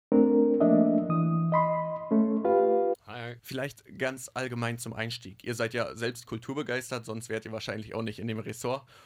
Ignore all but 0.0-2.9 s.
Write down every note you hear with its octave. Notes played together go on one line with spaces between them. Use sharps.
A3 C4 D4 A#4
F3 A3 A#3 D4 D#5 E5
E3 D#6
D#5 B5 C6
A3 C#4
F4 G4 B4 F5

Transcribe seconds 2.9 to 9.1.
Hi. Vielleicht ganz allgemein zum Einstieg. Ihr seid ja selbst kulturbegeistert, sonst wärt ihr wahrscheinlich auch nicht in dem Ressort